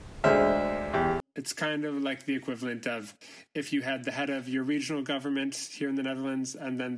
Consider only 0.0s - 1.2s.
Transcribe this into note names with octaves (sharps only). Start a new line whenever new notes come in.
D2 D3 G#3 C5 E5 F6
E2 G4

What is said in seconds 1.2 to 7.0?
it's kind of like the equivalent of if you had the head of your regional government here in the Netherlands, and then